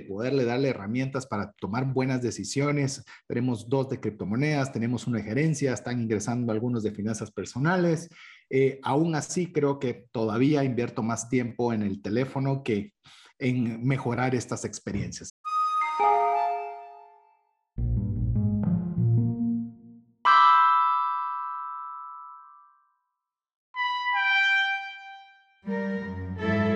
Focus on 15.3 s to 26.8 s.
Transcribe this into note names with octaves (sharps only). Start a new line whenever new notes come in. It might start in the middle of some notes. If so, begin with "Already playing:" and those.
D#6
A#5 C7
G#4 F5 G#5
A5
A#1
G2
A#1
G#2
F3
A#2
A#3
B5 C6 D6 E6 G6
B5
G5
G3 A#4
F#2
G#2 F#3 E4 A4